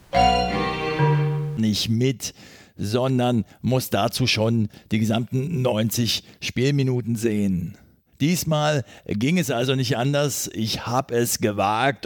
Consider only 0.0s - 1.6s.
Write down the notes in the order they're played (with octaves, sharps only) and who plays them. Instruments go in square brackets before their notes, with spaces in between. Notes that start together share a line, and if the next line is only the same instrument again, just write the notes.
[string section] B1 B4 F6 [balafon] C#5 F5 F#5
[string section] D#3 G4
[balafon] D3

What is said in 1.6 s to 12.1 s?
nicht mit sondern muss dazu schon die gesamten 90 Spielminuten sehen. Diesmal ging es also nicht anders. Ich habe es gewagt